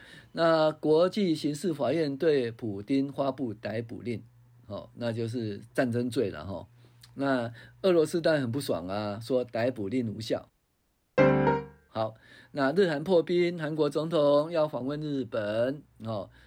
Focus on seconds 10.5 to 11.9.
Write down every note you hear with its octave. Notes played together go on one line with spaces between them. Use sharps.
D2 D3 G3 C4 C5
A#4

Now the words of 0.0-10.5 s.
那国际刑事法院对普丁发布逮捕令，哦，那就是战争罪了哈。那俄罗斯当然很不爽啊，说逮捕令无效。